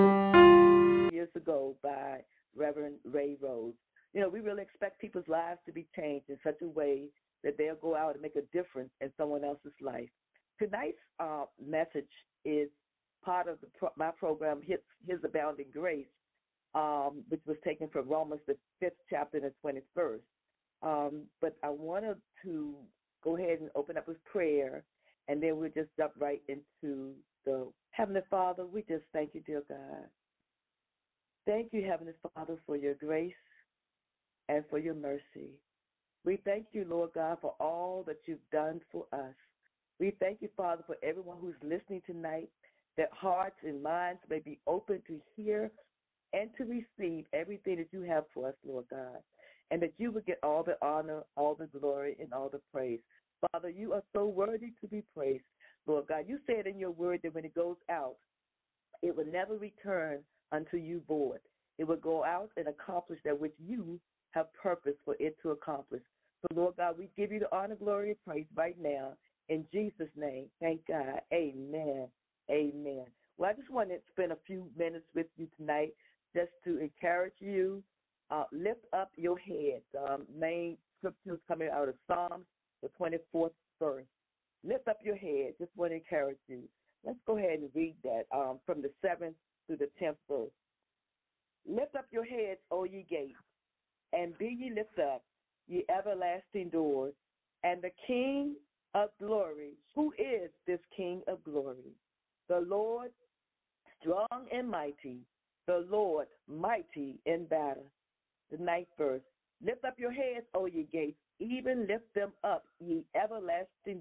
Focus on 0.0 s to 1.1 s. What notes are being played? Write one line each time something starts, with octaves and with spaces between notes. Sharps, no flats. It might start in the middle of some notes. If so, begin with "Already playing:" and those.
Already playing: G3
F4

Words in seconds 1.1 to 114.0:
years ago by Reverend Ray Rose. You know, we really expect people's lives to be changed in such a way that they'll go out and make a difference in someone else's life. Tonight's uh, message is part of pro- my program, His, His Abounding Grace, um, which was taken from Romans, the fifth chapter and the 21st. Um, but I wanted to go ahead and open up with prayer, and then we'll just jump right into the Heavenly Father. We just thank you, dear God. Thank you, Heavenly Father, for your grace and for your mercy. We thank you, Lord God, for all that you've done for us. We thank you, Father, for everyone who's listening tonight, that hearts and minds may be open to hear and to receive everything that you have for us, Lord God, and that you would get all the honor, all the glory, and all the praise. Father, you are so worthy to be praised, Lord God. You said in your word that when it goes out, it will never return unto you void. It will go out and accomplish that which you have purpose for it to accomplish. So, Lord God, we give you the honor, glory, and praise right now. In Jesus' name, thank God. Amen. Amen. Well, I just want to spend a few minutes with you tonight just to encourage you. Uh, lift up your head. Um, main is coming out of Psalms, the 24th verse. Lift up your head. Just want to encourage you. Let's go ahead and read that um, from the 7th the 10th verse. Lift up your heads, O ye gates, and be ye lifted up, ye everlasting doors, and the King of glory, who is this King of glory? The Lord strong and mighty, the Lord mighty in battle. The ninth verse. Lift up your heads, O ye gates, even lift them up, ye everlasting